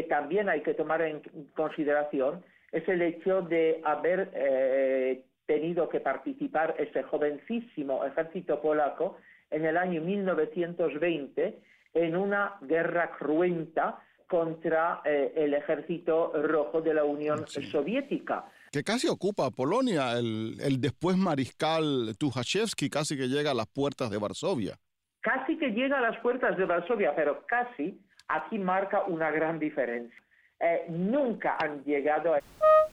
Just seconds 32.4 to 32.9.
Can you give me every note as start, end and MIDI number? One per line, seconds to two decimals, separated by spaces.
32.62 32.82 75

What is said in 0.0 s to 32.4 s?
también hay que tomar en consideración es el hecho de haber eh, tenido que participar ese jovencísimo ejército polaco en el año 1920 en una guerra cruenta contra eh, el ejército rojo de la Unión Soviética. Que casi ocupa Polonia, el, el después mariscal Tuchachevsky casi que llega a las puertas de Varsovia. Casi que llega a las puertas de Varsovia, pero casi aquí marca una gran diferencia. Eh, nunca han llegado a